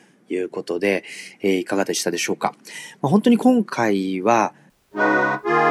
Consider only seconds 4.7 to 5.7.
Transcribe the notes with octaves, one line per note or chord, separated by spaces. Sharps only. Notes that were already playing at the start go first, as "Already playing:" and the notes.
C#3 G#3 D#4 F#4 B4
D#3 A#3 F4 G#4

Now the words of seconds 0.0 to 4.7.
いうことで、えーいかがでしたでしょうか？まあ、本当に今回は、